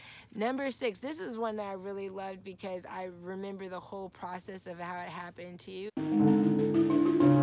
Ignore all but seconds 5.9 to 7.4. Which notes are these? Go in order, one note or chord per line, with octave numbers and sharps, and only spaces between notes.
D#3 D#4
G#3
D3
C4
E4
A4
E4
D4
F4
C#3 D4